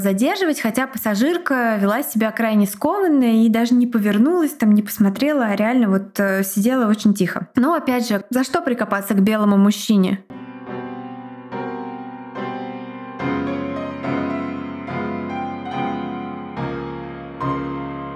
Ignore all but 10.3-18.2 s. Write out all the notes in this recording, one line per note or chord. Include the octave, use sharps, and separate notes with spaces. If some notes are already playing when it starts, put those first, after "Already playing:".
Already playing: B2 G3 C4
B2 G3 C4
B2 G3 C4 A#4
B2 G3 C4 C5
F#2 C#3 F3 G#3 B3 C5
C#5
D#5
F#2 C#3 F3 G#3 B3 E5
D#5
E5
F#2 C#3 F3 G#3 B3 F5
G5
F#5
F#2 C#3 F3 G#3 B3 G5
C#2 C#3 F3 A#3 D#4 G#5
C#2 C#3 F3 A#3 D#4 C6